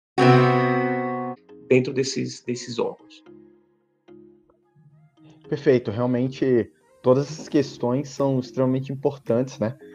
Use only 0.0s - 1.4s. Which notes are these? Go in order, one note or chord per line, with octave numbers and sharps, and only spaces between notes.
C3 B3 C4 F#4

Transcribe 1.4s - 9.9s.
dentro desses, desses órgãos. Perfeito, realmente todas essas questões são extremamente importantes, né?